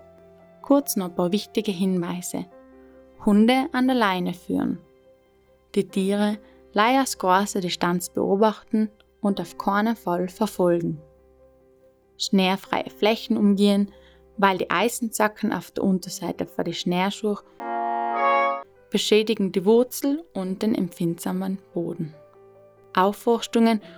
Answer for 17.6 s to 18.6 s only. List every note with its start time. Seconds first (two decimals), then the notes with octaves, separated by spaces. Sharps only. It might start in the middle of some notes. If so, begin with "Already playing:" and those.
Already playing: A#3 C#4 F4
18.13 G#4 C#5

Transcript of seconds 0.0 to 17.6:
Kurz noch ein paar wichtige Hinweise. Hunde an der Leine führen. Die Tiere leih aus großer Distanz beobachten und auf keinen Fall verfolgen. Schneefreie Flächen umgehen, weil die Eisenzacken auf der Unterseite von den Schneeschuh